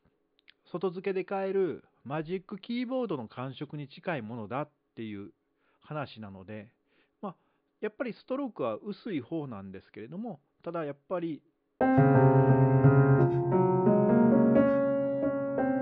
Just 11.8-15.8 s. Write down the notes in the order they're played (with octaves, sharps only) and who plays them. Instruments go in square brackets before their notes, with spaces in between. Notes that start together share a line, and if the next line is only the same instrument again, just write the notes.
[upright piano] C4
C#3
C3
C3
C#3
F3
F#3
G#3
A#3
C#4
C#4
C#4
C4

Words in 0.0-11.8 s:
外付けで買えるマジックキーボードの感触に近いものだっていう話なので、まあ、やっぱりストロークは薄い方なんですけれども、ただやっぱり